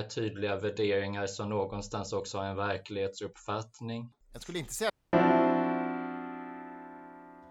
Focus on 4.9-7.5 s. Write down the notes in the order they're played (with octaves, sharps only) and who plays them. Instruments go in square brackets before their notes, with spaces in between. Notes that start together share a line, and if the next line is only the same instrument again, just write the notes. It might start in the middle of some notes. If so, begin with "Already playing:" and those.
[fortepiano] F3 C4 D4 E4 F#4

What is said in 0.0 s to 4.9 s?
tydliga värderingar som någonstans också har en verklighetsuppfattning. Jag skulle inte säga